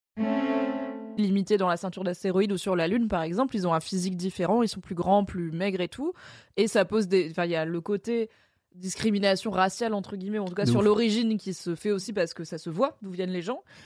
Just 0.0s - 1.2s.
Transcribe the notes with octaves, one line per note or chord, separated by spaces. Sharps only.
A3 C4 C#4